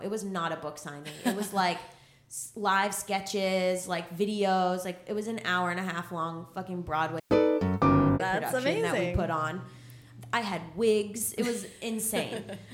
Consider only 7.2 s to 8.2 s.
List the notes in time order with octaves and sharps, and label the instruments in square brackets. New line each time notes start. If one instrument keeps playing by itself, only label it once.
[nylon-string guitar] D#4 B4 D5 [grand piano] A4
[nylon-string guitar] F#2
[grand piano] G1 F#2 D6 [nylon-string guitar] D#3